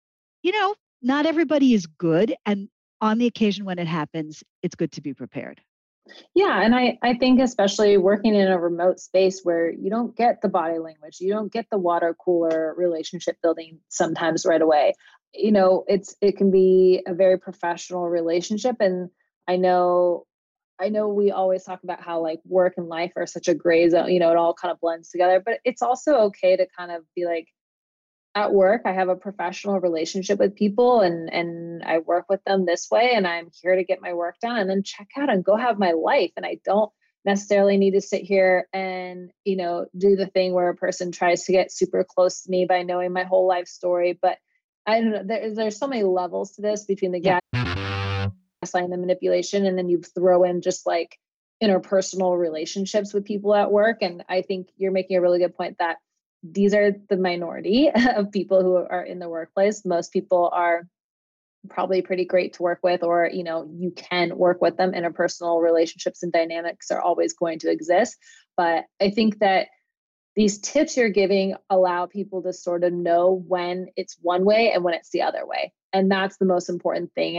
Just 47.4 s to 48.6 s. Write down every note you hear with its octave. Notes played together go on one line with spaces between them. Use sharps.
B2
F2
G2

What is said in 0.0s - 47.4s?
you know, not everybody is good and on the occasion when it happens, it's good to be prepared. Yeah, and I, I think especially working in a remote space where you don't get the body language, you don't get the water cooler relationship building sometimes right away. You know, it's it can be a very professional relationship and I know I know we always talk about how like work and life are such a gray zone, you know, it all kind of blends together, but it's also okay to kind of be like, at work i have a professional relationship with people and and i work with them this way and i'm here to get my work done and then check out and go have my life. And i don't necessarily need to sit here and you know do the thing where a person tries to get super close to me by knowing my whole life story. But i don't know there, there's so many levels to this between the yeah.